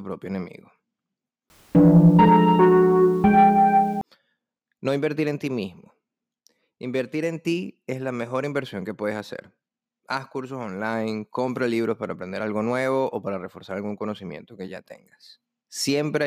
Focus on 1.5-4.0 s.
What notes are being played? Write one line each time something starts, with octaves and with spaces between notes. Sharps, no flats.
E3 F3 D4
G#3 A4 A#5
F#4
G#3 G5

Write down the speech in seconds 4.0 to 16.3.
No invertir en ti mismo. Invertir en ti es la mejor inversión que puedes hacer. Haz cursos online, compra libros para aprender algo nuevo o para reforzar algún conocimiento que ya tengas. Siempre